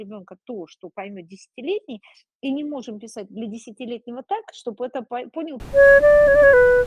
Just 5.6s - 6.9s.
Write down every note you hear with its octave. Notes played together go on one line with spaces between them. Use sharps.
C#5
D5
C#5
D5
C#5
B4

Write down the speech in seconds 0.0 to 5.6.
ребенка то, что поймет десятилетний, и не можем писать для десятилетнего так, чтобы это понял